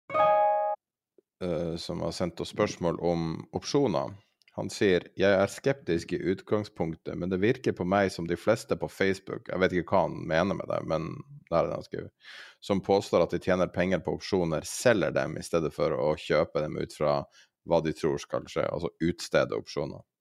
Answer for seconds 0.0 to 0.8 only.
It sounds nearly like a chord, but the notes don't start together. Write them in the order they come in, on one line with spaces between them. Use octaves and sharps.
C#5 D#5 G#5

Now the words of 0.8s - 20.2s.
Som har sendt oss spørsmål om opsjoner. Han sier jeg er skeptisk i utgangspunktet, men det virker på meg som de fleste på Facebook Jeg vet ikke hva han mener med det, men det er det han skriver. Som påstår at de tjener penger på opsjoner, selger dem i stedet for å kjøpe dem ut fra hva de tror skal skje, altså utstede opsjoner.